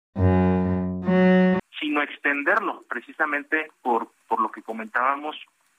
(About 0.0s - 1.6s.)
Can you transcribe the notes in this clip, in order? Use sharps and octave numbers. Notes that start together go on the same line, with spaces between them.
F#2
F#3